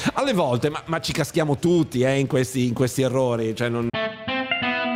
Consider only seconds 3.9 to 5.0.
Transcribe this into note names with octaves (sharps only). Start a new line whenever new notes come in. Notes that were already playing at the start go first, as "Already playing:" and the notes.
A3
C4
F5
B3 E4 E5